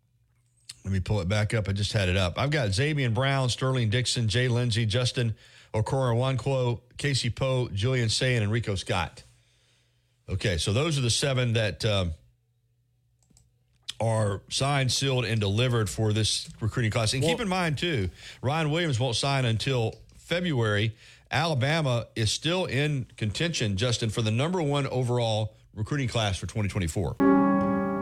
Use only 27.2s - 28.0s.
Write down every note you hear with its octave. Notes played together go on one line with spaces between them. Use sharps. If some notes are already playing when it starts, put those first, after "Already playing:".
Already playing: G3 C#4 C#5